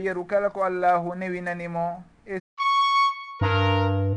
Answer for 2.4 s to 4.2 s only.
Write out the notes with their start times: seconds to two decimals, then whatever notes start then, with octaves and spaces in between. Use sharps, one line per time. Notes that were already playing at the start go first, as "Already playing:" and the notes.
2.59 C#6
3.41 G2 A#4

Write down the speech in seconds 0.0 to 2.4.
yeru kala ko allahu newinanimo. e